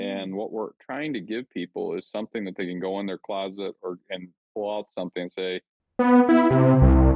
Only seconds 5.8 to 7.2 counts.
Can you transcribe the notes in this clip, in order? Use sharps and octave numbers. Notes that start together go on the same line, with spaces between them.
B3
E4
C3
C2